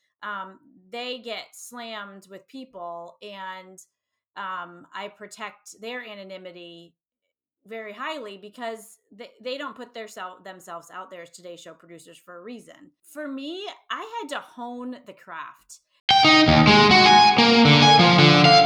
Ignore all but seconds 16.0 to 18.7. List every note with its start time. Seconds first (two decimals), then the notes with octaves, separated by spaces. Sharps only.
16.11 G5
16.25 D#4
16.48 D#2
16.67 G#3
16.91 F#4
17.06 G#5
17.38 A#3
17.65 D3
17.82 G#5
17.99 F3
18.19 D3
18.45 F5